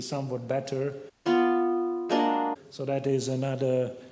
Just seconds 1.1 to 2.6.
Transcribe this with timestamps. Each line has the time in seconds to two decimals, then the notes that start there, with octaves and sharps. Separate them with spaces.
1.26 B3 F4 D5
2.09 G#3 A#3 D4 F#4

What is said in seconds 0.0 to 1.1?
somewhat better.